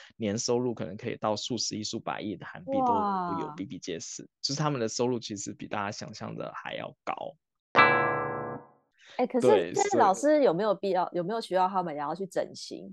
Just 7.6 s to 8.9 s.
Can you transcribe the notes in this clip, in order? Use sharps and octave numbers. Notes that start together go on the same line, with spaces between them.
C#2 A#2 D3 E4